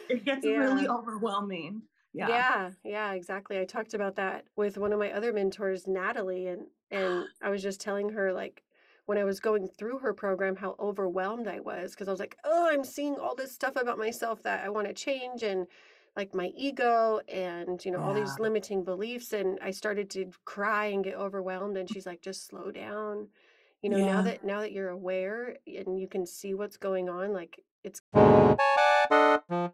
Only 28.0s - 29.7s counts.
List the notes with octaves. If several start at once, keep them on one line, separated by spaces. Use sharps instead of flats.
D#2 G#2 B2 D3 G#3
C#5 G#5 A5
D5 F#5 G#5 A5 D6
D4 A4 D#5 F#5 C6
F3